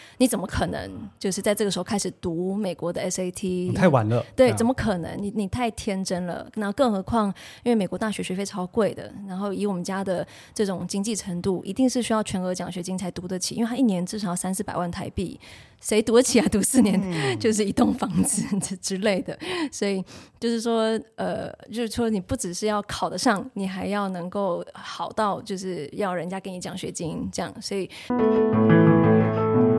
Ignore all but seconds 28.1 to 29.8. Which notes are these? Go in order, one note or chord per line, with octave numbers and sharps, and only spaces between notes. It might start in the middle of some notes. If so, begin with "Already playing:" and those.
Already playing: B3
A3
A3
A2
E3
E3
A2
A3
A4
B2